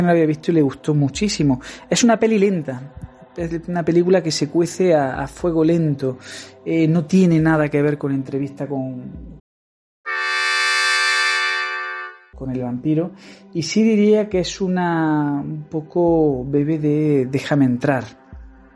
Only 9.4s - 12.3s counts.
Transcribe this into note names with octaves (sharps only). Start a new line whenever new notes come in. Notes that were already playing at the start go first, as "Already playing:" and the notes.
F#4 A4 C5 D6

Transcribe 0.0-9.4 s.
no la había visto y le gustó muchísimo. Es una peli lenta, es una película que se cuece a, a fuego lento, Eh, no tiene nada que ver con entrevista con,